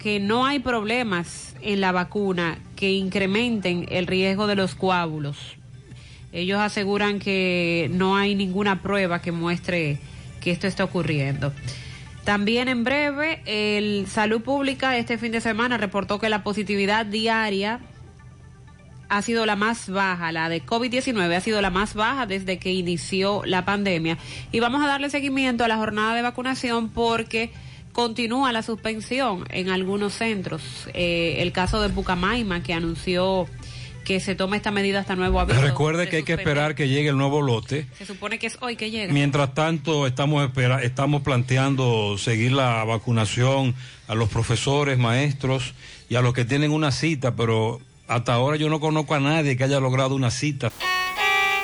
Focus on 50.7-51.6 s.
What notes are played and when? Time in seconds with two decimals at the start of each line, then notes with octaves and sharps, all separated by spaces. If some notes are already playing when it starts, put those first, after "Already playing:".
50.80 F#4
51.16 G4 G#4